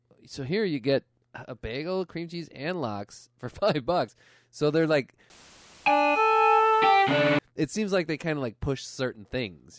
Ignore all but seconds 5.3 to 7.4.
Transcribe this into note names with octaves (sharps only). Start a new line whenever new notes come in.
D4 G#5
A4
G4
C#3 D4